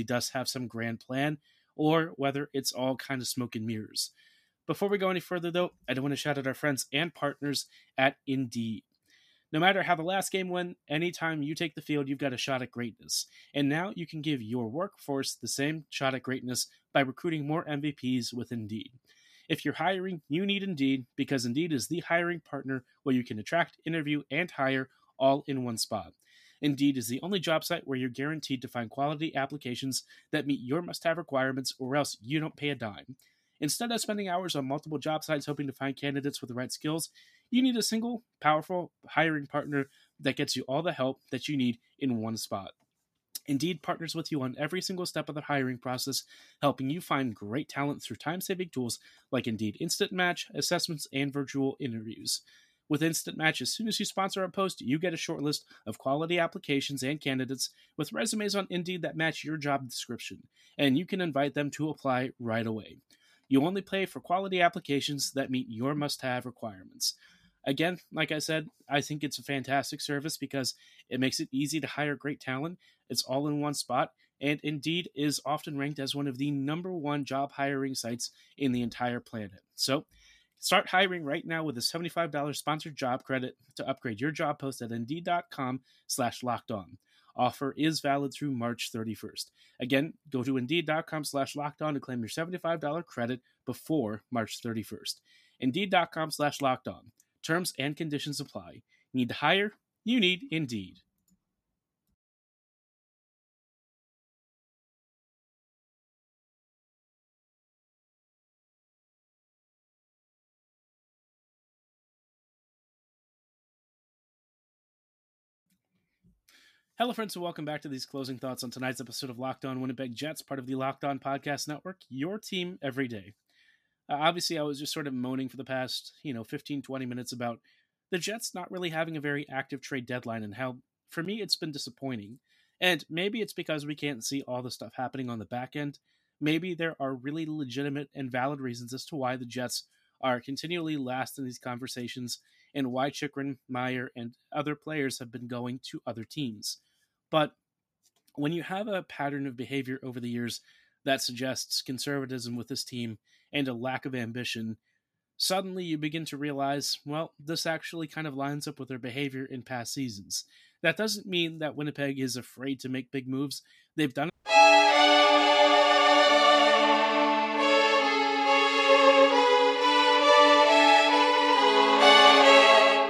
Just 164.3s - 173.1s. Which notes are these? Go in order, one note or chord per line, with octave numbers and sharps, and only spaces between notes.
D4 G#4 E5 G#5
D5 F#5
D5 F#5
A3 D4 A4
A4 C#5
C#4 G#4 A4
A4 C#5
B4
D4 A4 B4
B4 D5
E5 G#5
B4
A3 C#4 G#4
D5 F#5
C#5 E5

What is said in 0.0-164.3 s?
does have some grand plan or whether it's all kind of smoke and mirrors. Before we go any further, though, I do want to shout out our friends and partners at Indeed. No matter how the last game went, anytime you take the field, you've got a shot at greatness. And now you can give your workforce the same shot at greatness by recruiting more MVPs with Indeed. If you're hiring, you need Indeed because Indeed is the hiring partner where you can attract, interview, and hire all in one spot. Indeed is the only job site where you're guaranteed to find quality applications that meet your must have requirements, or else you don't pay a dime. Instead of spending hours on multiple job sites hoping to find candidates with the right skills, you need a single, powerful hiring partner that gets you all the help that you need in one spot. Indeed partners with you on every single step of the hiring process, helping you find great talent through time saving tools like Indeed Instant Match, assessments, and virtual interviews. With Instant Match, as soon as you sponsor a post, you get a short list of quality applications and candidates with resumes on Indeed that match your job description, and you can invite them to apply right away. You only pay for quality applications that meet your must have requirements. Again, like I said, I think it's a fantastic service because it makes it easy to hire great talent. It's all in one spot, and Indeed is often ranked as one of the number one job hiring sites in the entire planet. So, Start hiring right now with a $75 sponsored job credit to upgrade your job post at Indeed.com slash locked on. Offer is valid through March 31st. Again, go to Indeed.com slash locked on to claim your $75 credit before March 31st. Indeed.com slash locked on. Terms and conditions apply. Need to hire? You need Indeed. Hello, friends, and welcome back to these closing thoughts on tonight's episode of Locked On Winnipeg Jets, part of the Locked On Podcast Network, your team every day. Uh, obviously, I was just sort of moaning for the past, you know, 15, 20 minutes about the Jets not really having a very active trade deadline and how, for me, it's been disappointing. And maybe it's because we can't see all the stuff happening on the back end. Maybe there are really legitimate and valid reasons as to why the Jets are continually last in these conversations and why Chychrun, Meier, and other players have been going to other teams. But when you have a pattern of behavior over the years that suggests conservatism with this team and a lack of ambition, suddenly you begin to realize, well, this actually kind of lines up with their behavior in past seasons. That doesn't mean that Winnipeg is afraid to make big moves. They've done